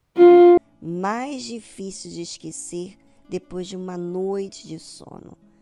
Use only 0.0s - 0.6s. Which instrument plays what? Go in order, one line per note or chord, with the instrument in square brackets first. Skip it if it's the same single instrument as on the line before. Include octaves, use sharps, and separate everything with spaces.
[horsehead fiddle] F4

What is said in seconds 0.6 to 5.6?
mais difíceis de esquecer depois de uma noite de sono.